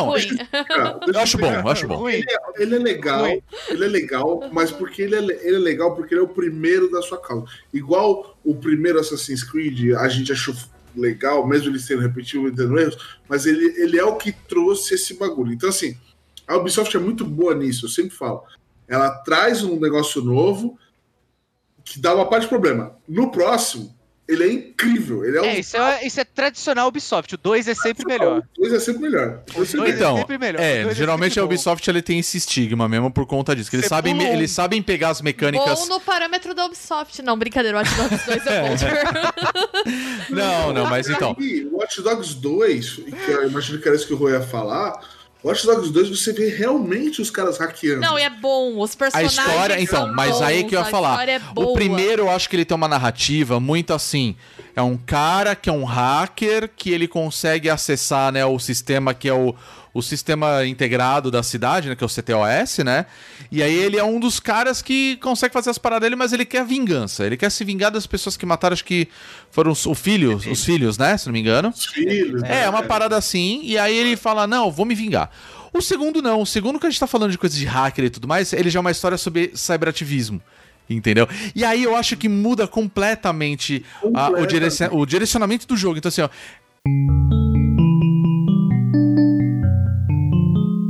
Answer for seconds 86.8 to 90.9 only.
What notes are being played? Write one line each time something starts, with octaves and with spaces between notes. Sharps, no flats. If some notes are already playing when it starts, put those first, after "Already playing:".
C#3
D#2
A3
C#3
E3
E3
E3
G3
B2
D4
D4
B2
F#2
F#2
D3
F3
G#3